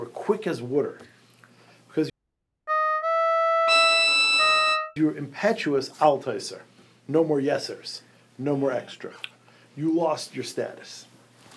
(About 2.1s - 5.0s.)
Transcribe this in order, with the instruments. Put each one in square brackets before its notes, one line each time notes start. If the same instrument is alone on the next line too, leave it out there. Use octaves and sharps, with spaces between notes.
[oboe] D#5
E5
[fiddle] E6
[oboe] D#5